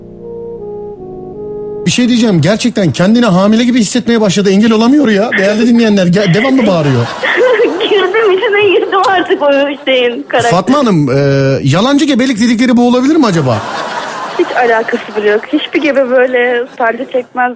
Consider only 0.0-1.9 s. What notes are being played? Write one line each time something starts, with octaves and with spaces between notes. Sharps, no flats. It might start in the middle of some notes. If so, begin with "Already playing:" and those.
Already playing: A#2 F3 G#3
A#4
G#4
F2 C3 D#3 G#3 F#4
G#4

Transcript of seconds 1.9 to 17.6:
bir şey diyeceğim. Gerçekten kendini hamile gibi hissetmeye başladı. Engel olamıyor ya. Değerli dinleyenler gel- devamlı bağırıyor. girdim içine girdim artık o şeyin karakter. Fatma Hanım e, yalancı gebelik dedikleri bu olabilir mi acaba? Hiç alakası bile yok. Hiçbir gebe böyle sancı çekmez